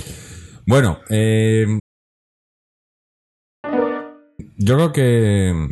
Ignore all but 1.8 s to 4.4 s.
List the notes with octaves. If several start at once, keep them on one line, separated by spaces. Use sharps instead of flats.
B3 D4 A#4 D5 D#5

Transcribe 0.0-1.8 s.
Bueno, eh,